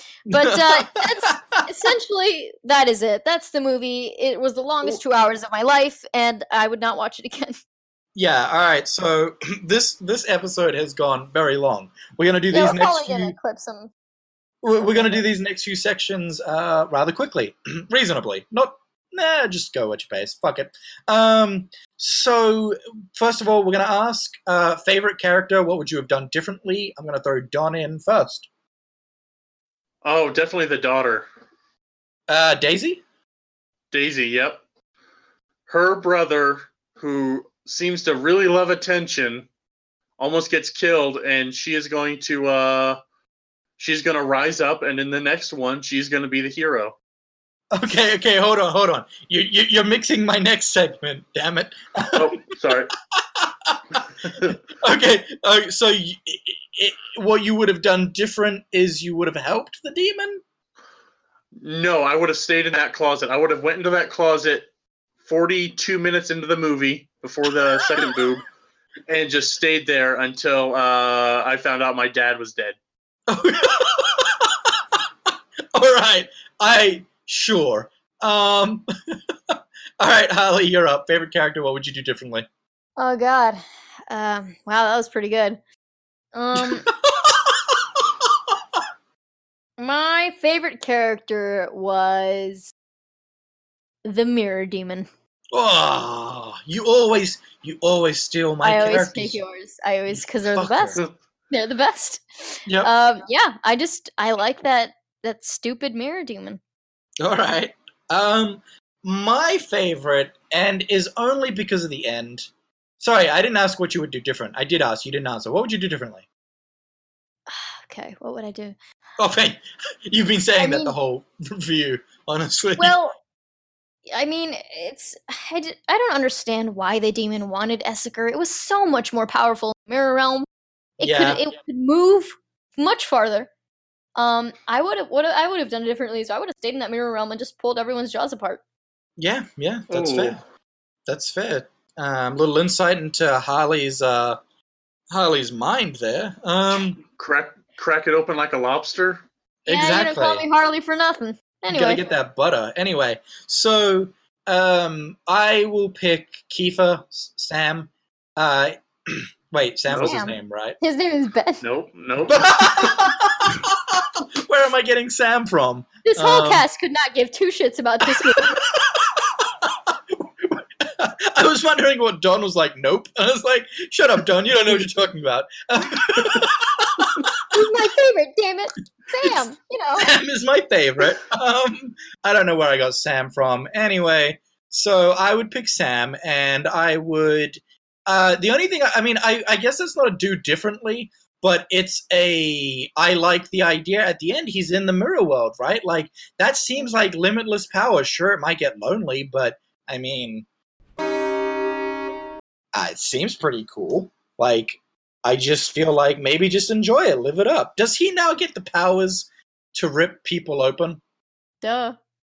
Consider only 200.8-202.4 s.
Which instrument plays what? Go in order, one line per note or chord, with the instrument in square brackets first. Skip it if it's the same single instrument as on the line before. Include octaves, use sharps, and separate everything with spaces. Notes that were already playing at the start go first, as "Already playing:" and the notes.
[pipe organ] C#4 [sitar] D#4 [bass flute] G4